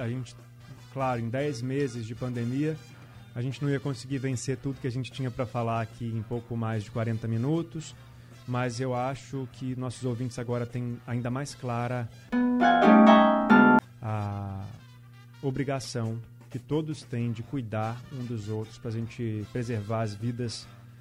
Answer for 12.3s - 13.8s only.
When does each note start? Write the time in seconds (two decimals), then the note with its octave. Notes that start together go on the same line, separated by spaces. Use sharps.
12.32 B3
12.60 F2 F4 F#5 G#5
12.81 G3 A3 C#4 D#4 G4 D#5
13.06 E5 G5 G#5 A#5 C#6 D#6
13.49 D2 G#3 B3 A5 F6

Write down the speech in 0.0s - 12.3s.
A gente, claro, em 10 meses de pandemia, a gente não ia conseguir vencer tudo que a gente tinha para falar aqui em pouco mais de 40 minutos, mas eu acho que nossos ouvintes agora têm ainda mais clara